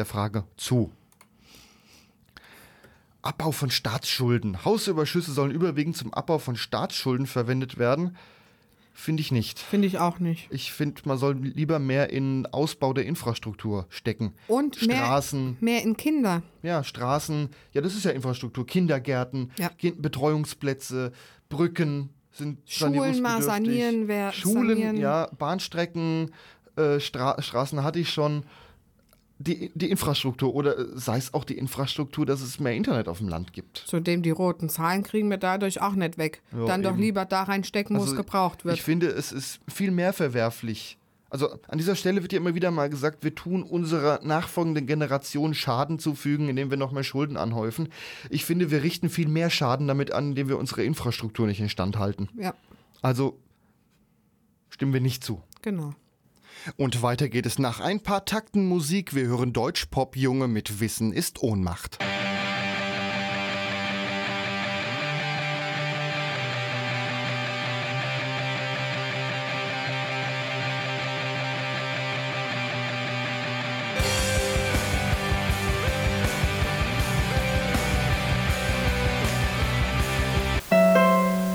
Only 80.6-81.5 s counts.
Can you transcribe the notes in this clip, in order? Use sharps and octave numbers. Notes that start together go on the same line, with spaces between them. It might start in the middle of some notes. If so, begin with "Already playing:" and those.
F#3 E5
C5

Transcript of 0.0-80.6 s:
Frage zu. Abbau von Staatsschulden. Hausüberschüsse sollen überwiegend zum Abbau von Staatsschulden verwendet werden. Finde ich nicht. Finde ich auch nicht. Ich finde, man soll lieber mehr in Ausbau der Infrastruktur stecken. Und mehr, Straßen, mehr in Kinder. ja, Straßen, ja, das ist ja Infrastruktur. Kindergärten, Ja. Betreuungsplätze, Brücken sind Schulen mal sanieren, wer- Schulen, sanieren. ja, Bahnstrecken, äh, Stra Straßen hatte ich schon. Die, die Infrastruktur oder äh, sei es auch die Infrastruktur, dass es mehr Internet auf dem Land gibt. Zudem die roten Zahlen kriegen wir dadurch auch nicht weg. Ja, Dann doch eben. lieber da reinstecken, wo es Also, gebraucht wird. Ich finde, es ist viel mehr verwerflich. Also an dieser Stelle wird ja immer wieder mal gesagt, wir tun unserer nachfolgenden Generation Schaden zufügen, indem wir noch mehr Schulden anhäufen. Ich finde, wir richten viel mehr Schaden damit an, indem wir unsere Infrastruktur nicht instand halten. ja, Also stimmen wir nicht zu. genau. Und weiter geht es nach ein paar Takten Musik. Wir hören Deutsch-Pop-Junge mit Wissen ist Ohnmacht.